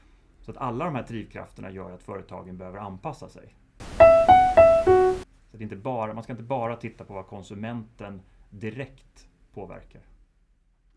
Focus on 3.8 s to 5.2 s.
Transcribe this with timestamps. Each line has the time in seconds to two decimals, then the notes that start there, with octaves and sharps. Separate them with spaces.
4.00 E5
4.29 F#5
4.57 E5
4.87 F#4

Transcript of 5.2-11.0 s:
Så det inte bara, man ska inte bara titta på vad konsumenten direkt påverkar.